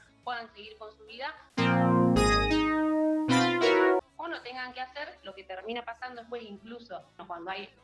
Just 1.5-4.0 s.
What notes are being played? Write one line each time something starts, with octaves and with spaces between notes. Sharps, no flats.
A#2 F3 A#3 C4
G#1 G#4 D#6 A#6
D#4
B2 C4 F4 B5 A6
F4
E4 F#4 A#4 B4 C#5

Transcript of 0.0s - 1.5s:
puedan seguir con su vida